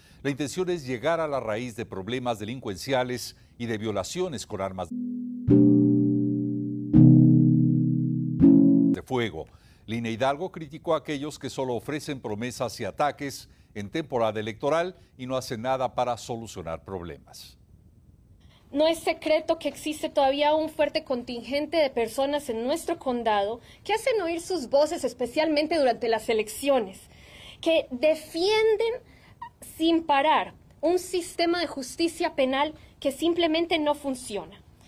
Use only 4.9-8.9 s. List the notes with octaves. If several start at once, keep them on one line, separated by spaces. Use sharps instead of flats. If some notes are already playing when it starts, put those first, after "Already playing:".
Already playing: G#3 B3
B2 F#3 A3 D4 G4
C3 E3 G#3 B3 D#4
F3 A3 C#4 E4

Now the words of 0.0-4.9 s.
La intención es llegar a la raíz de problemas delincuenciales y de violaciones con armas